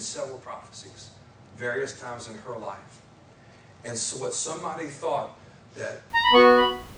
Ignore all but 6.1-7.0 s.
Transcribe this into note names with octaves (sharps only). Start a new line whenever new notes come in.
A#5
B5
B3 F#4 C#6
B5